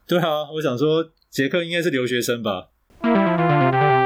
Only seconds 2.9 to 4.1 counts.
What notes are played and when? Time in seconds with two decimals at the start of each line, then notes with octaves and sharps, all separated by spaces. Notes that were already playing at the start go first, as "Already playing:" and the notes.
3.03 A#3 E4
3.15 G3
3.26 F3
3.38 E3 F4
3.49 D3
3.61 C3
3.72 C3 G4
3.81 D3
3.90 C3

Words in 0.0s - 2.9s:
对啊，我想说捷克应该是留学生吧。